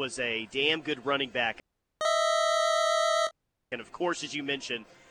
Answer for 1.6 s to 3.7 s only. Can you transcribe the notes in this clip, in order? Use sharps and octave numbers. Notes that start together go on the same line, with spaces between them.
D#5 E5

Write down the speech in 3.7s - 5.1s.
And of course, as you mentioned,